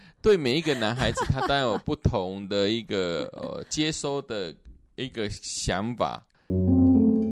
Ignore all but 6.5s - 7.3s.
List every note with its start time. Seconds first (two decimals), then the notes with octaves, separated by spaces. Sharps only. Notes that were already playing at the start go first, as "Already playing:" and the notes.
Already playing: F#2
6.67 C4
6.95 A3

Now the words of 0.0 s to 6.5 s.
对每一个男孩子，他当然有不同的一个呃接收的一个想法。